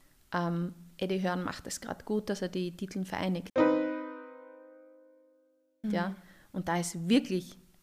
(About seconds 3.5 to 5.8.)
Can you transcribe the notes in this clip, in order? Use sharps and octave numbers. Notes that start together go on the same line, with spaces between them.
C4 D#4 B4